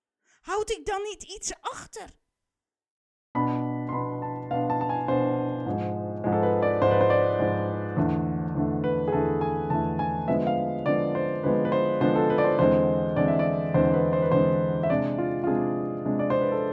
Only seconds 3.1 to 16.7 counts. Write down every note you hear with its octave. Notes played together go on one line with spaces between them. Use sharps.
B2 B3 D4 B5
C6
B2 B3 D4 B5
A5
B2 B3 D4 F5
A5
A5
G#5
B2 B3 D4 C5
G#2 F3 G#3
G#2 F3 G#3
A4
B4
D5
G#2 F3 G#3 C5
B4
C5
D5
G#2 F3 G#3
E2 D3 A3
E2 D3 A3
B4
G#4
E2 D3 A3 A4
G#5
E2 D3 A3 A5
G#5
D3 F3 G#3 B3 E5
F5
D3 F3 G#3 B3 D5
C5
D3 F3 G#3 B3 B4
B4
C5
D3 F3 G#3 B3 C5
A4
B4
D5
C5
E2 D3 G#3 C4 C5
E2 D3 G#3 C4 D5
E5
D5
E2 D3 G#3 C4 C5
B4
C5
B4
E2 D3 G#3 C4 C5
E5
C3 G#3 D4 D5
F4
F4
C3 G#3 D4 G#4
C3 G#3 D4
D5
C5
B4
A4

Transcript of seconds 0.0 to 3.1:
Houd ik dan niet iets achter?